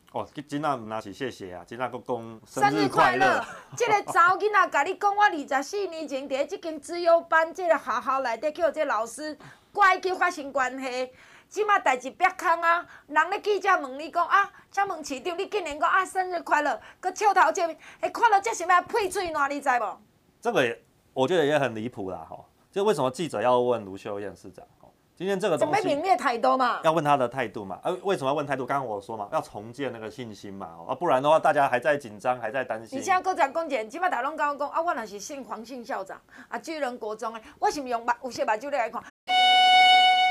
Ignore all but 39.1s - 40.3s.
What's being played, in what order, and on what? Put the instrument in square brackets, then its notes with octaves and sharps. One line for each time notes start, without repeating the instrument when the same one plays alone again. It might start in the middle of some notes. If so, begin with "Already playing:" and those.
[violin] F#5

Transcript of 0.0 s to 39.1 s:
哦，今仔唔那是谢谢啊，今仔阁讲生日快乐。即 个查某囡仔甲你讲，我二十四年前伫这间资优班这个学校内底，叫这老师怪去发生关系。即马代志别空啊！人咧记者问你讲啊，请问市长，你竟然讲啊生日快乐，搁笑头笑面，哎，看到这是咩配嘴暖，你知无？这个，我觉得也很离谱啦，吼！就为什么记者要问卢秀燕市长？今天这个东西，准备泯灭态度嘛？要问他的态度嘛？呃，为什么要问态度？刚刚我说嘛，要重建那个信心嘛，啊，不然的话，大家还在紧张，还在担心。你现在搁再讲一遍，起码大家拢跟我讲啊，我若是姓黄姓校长啊，巨人国中的，我是不是用目有些目睭来看？